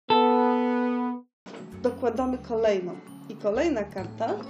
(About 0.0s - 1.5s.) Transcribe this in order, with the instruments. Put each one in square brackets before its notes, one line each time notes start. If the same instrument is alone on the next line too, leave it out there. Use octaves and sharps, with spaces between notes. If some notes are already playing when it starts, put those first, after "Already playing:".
[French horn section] B3 [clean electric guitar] A4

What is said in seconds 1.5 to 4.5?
dokładamy kolejną. I kolejna karta